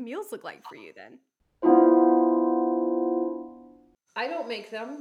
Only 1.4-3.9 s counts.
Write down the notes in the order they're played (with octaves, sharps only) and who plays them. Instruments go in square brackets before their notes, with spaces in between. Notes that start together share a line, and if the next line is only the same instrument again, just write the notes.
[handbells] B3 D4 E4 F4 C5